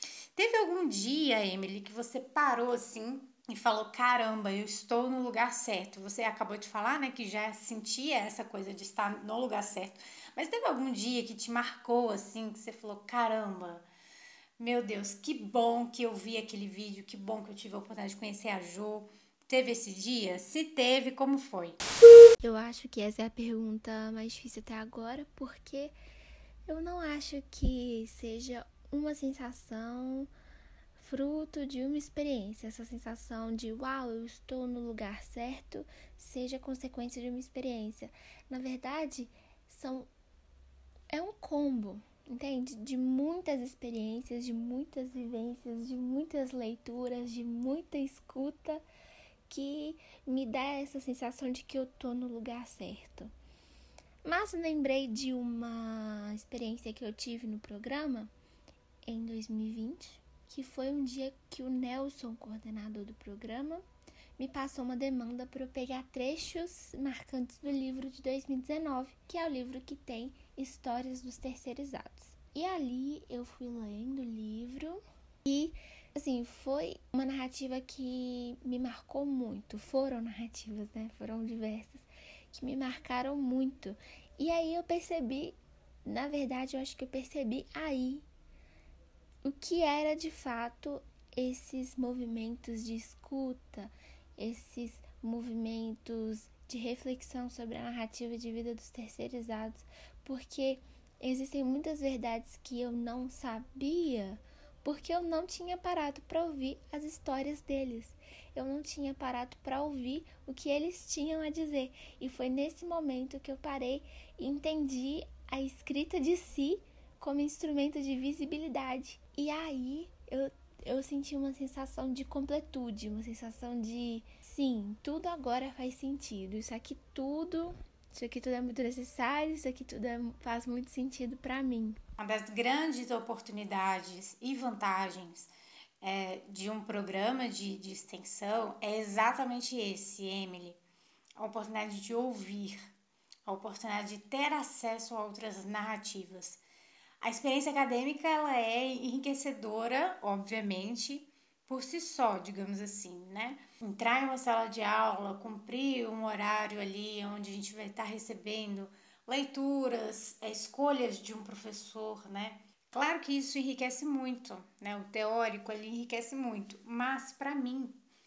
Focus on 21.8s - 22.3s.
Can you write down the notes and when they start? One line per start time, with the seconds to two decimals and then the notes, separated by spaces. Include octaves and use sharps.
22.02 A#4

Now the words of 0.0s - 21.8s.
Teve algum dia, Emily, que você parou assim e falou: caramba, eu estou no lugar certo? Você acabou de falar, né, que já sentia essa coisa de estar no lugar certo, mas teve algum dia que te marcou assim, que você falou: caramba, meu Deus, que bom que eu vi aquele vídeo, que bom que eu tive a oportunidade de conhecer a Jo. Teve esse dia? Se teve, como foi?